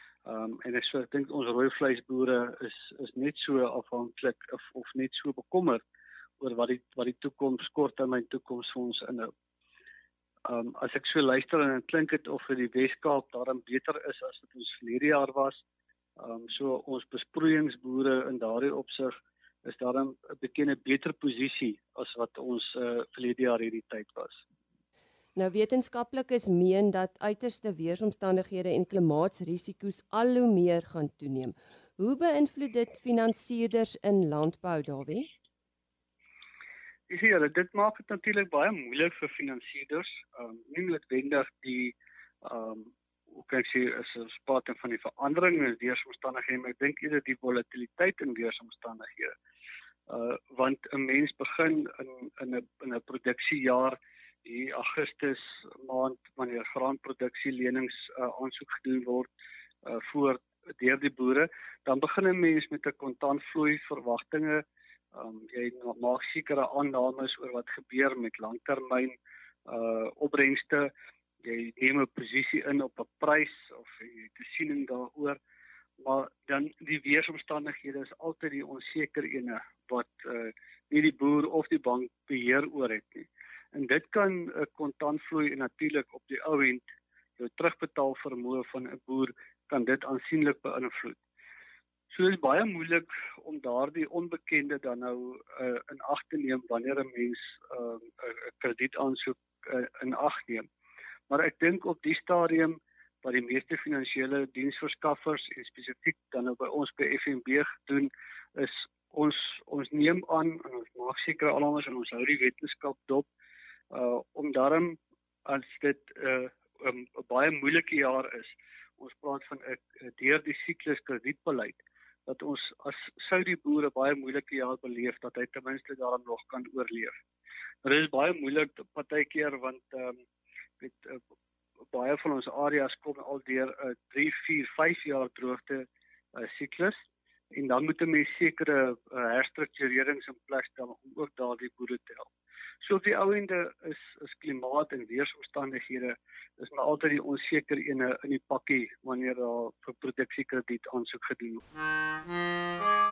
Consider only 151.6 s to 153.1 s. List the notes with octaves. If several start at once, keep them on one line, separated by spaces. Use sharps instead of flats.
D#3
F3
G#3 G#4 D6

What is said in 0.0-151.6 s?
Ehm um, en ek so ek dink ons rooi vleisboere is is net so afhanklik of of net so bekommerd oor wat die wat die toekoms kort en my toekoms vir ons inhou. Um as ek so luister en dit klink dit of vir die Weskaap daarom beter is as wat ons verlede jaar was. Um so ons besproeiingsboere in daardie opsig is daarom 'n bekende beter posisie as wat ons uh, verlede jaar hierdie tyd was. Nou wetenskaplikes meen dat uiterste weeromstandighede en klimaatsrisiko's al hoe meer gaan toeneem. Hoe beïnvloed dit finansierders in landbou, Dawie? Dis hier, dit maak dit natuurlik baie moeilik vir finansiëerders, ehm um, nie noodwendig die ehm um, hoe kan ek sê is 'n spate van die verandering in weeromstandighede, maar ek dink eerder die volatiliteit in weeromstandighede. Uh want 'n mens begin in in 'n in 'n produksiejaar die Augustus maand wanneer graanproduksie lenings uh, aansoek gedoen word uh voor deur die boere, dan begin 'n mens met 'n kontantvloei verwagtinge Ehm um, jy maak sekere aannames oor wat gebeur met langtermyn uh opbrengste. Jy neem 'n posisie in op 'n prys of jy 'n siening daaroor. Maar dan die weeromstandighede is altyd die onseker ene wat uh nie die boer of die bank beheer oor het nie. En dit kan 'n uh, kontantvloei en natuurlik op die ou end jou terugbetaal vermoë van 'n boer kan dit aansienlik beïnvloed. So dit is baie moeilik om daardie onbekende dan nou uh, in ag te neem wanneer 'n mens ehm, 'n uh, kredietaansoek uh, in ag neem. Maar ek dink op die stadium wat die meeste finansiële diensverskaffers en spesifiek dan nou by ons by FNB gedoen is ons ons neem aan en ons maak seker almal en ons hou die wetenskap dop uh om daarom as dit 'n uh, 'n baie moeilike jaar is ons praat van 'n deur die siklus kredietbeleid dat ons as sou die boere baie moeilike jaar beleef dat hy ten minste daarom nog kan oorleef. Dit is baie moeilik partykeer want ehm um, weet uh, baie van ons areas kom al deur 'n uh, 3, 4, 5 jaar droogte uh, siklus en dan moet 'n mens sekere uh, herstrukturerings in plek stel om ook daardie boere te help. So op die ou ende is is klimaat en weeromstandighede is maar altyd die onseker ene in die pakkie wanneer daar vir produksiekrediet aansoek gedoen